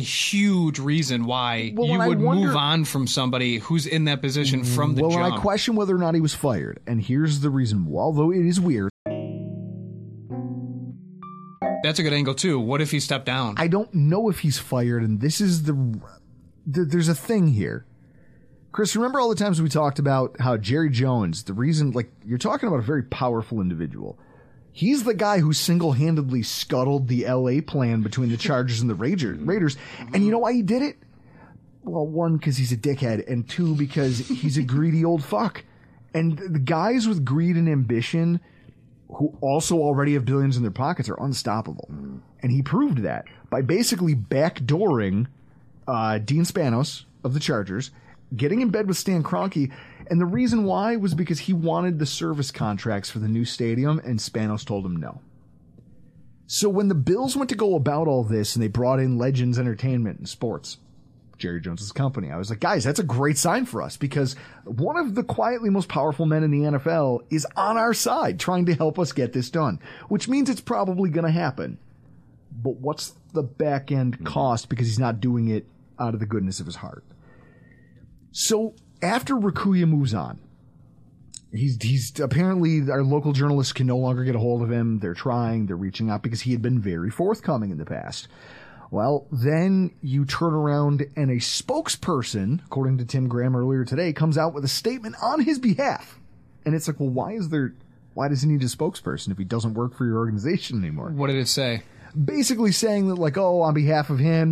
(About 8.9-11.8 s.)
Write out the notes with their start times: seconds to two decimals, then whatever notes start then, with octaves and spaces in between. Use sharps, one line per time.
9.06 A2 D#3 F#3 D#5
10.30 B2 B3 C4
11.23 D6
11.62 F#3 G3 C4 D#5 E5 G5